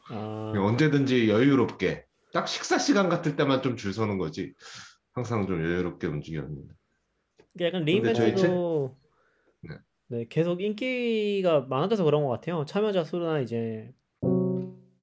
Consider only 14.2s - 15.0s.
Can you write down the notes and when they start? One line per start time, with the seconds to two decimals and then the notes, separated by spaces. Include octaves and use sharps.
14.23 C3 F#3 C4 F#4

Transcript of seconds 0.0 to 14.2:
아, 언제든지 여유롭게. 딱 식사 시간 같을 때만 좀 줄 서는 거지. 항상 좀 여유롭게 움직였는데. 약간 근데 저희 re:Invent도 네. 네, 계속 인기가 많아져서 그런 것 같아요. 참여자 수나 이제